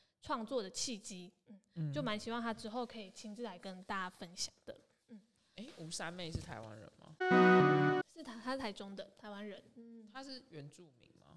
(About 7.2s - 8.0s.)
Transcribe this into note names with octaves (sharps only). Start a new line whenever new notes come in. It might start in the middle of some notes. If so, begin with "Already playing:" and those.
Already playing: F#4
F#3 B3 D#4
D3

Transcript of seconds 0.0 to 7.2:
创作的契机，嗯，就蛮希望他之后可以亲自来跟大家分享的。嗯，哎、欸，吴三妹是台湾人吗？